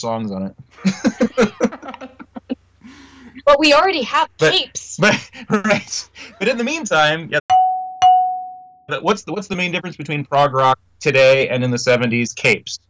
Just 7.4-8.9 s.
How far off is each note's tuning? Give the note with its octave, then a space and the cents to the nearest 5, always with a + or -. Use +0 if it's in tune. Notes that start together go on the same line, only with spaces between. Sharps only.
F#5 +10
F#5 -5